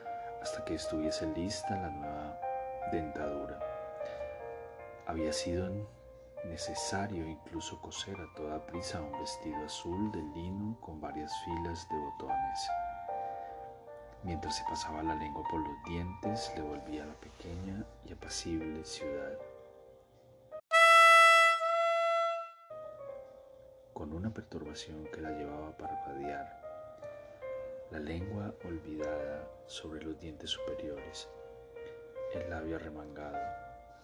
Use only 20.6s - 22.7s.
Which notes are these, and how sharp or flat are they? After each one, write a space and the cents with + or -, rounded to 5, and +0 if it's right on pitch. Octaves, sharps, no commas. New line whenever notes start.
E5 +15
E5 +30